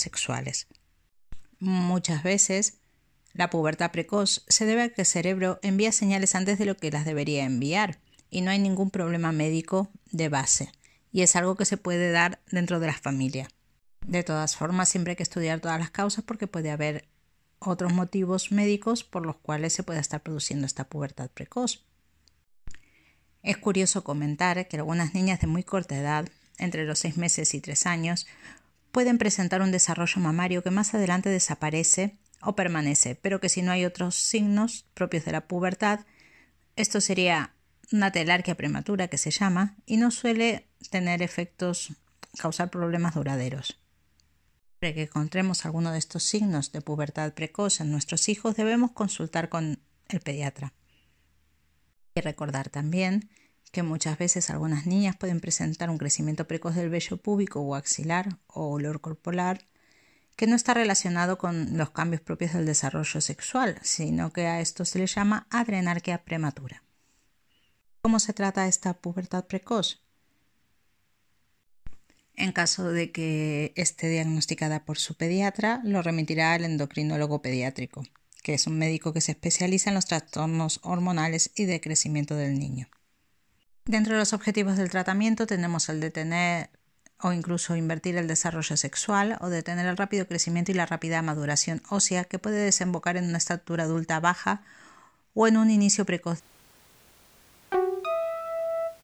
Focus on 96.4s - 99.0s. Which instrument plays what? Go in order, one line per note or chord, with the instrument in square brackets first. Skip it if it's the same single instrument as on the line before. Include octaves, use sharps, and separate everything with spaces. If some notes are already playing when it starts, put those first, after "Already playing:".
[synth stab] F#4 G4
[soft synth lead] E5 [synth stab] D#6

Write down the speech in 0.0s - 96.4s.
sexuales. Muchas veces, la pubertad precoz se debe a que el cerebro envía señales antes de lo que las debería enviar, y no hay ningún problema médico de base, y es algo que se puede dar dentro de la familia. De todas formas, siempre hay que estudiar todas las causas porque puede haber otros motivos médicos por los cuales se pueda estar produciendo esta pubertad precoz. Es curioso comentar que algunas niñas de muy corta edad, entre los 6 meses y 3 años, pueden presentar un desarrollo mamario que más adelante desaparece o permanece, pero que si no hay otros signos propios de la pubertad, esto sería una telarquia prematura que se llama y no suele tener efectos, causar problemas duraderos. Para que encontremos alguno de estos signos de pubertad precoz en nuestros hijos, debemos consultar con el pediatra. Y recordar también que muchas veces algunas niñas pueden presentar un crecimiento precoz del vello púbico o axilar o olor corporal que no está relacionado con los cambios propios del desarrollo sexual, sino que a esto se le llama adrenarquia prematura. ¿Cómo se trata esta pubertad precoz? En caso de que esté diagnosticada por su pediatra, lo remitirá al endocrinólogo pediátrico que es un médico que se especializa en los trastornos hormonales y de crecimiento del niño. Dentro de los objetivos del tratamiento tenemos el detener o incluso invertir el desarrollo sexual o detener el rápido crecimiento y la rápida maduración ósea que puede desembocar en una estatura adulta baja o en un inicio precoz